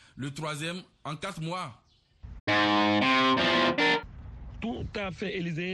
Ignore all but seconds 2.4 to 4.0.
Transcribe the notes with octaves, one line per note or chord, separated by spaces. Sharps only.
G#2
C3
E2 F3
D4 A#4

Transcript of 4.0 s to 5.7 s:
Tout à fait, Élysée.